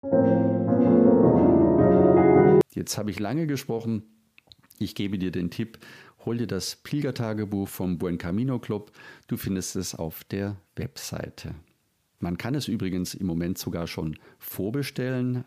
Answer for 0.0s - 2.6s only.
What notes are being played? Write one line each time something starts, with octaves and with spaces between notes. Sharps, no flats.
C#4
A2 F3 A#3 C4
A#2 F3 B3 C#4
A3 B3
A#3 C4
E2 C#3 E3 G3 D#4 F4
D4 E4
D#4 F4
F#2 C#3 F#3 D#4 F4
E4 F#4
F#4 G#4
D#3 G3 F#4 G#4